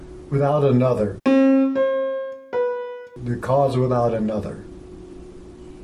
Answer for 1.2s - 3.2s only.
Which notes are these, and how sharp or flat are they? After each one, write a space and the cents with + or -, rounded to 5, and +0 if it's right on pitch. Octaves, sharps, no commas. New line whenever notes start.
C4 +45
C5 +35
B4 -15